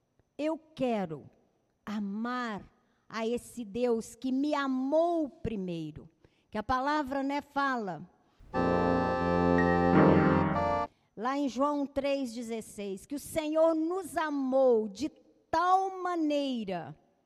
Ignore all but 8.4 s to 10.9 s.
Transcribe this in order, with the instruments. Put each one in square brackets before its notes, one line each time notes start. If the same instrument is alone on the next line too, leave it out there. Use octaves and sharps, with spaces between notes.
[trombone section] A#1 F2 [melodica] C4 G4 A5
[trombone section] F2
[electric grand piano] A#6
F#2 D#3 G3
[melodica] A#3 D4 D5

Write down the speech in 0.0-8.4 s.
eu quero amar a esse Deus que me amou primeiro. Que a palavra né, fala